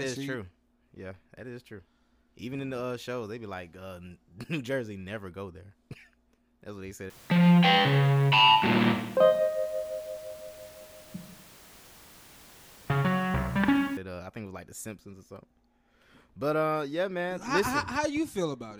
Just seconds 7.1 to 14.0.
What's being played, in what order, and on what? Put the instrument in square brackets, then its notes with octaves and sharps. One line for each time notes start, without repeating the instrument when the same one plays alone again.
[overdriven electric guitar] F3
B4 G5
C#3
A5 B5
G2 A#2
[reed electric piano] C5 D#5
[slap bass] C#3
F#3
C2
G3
C#4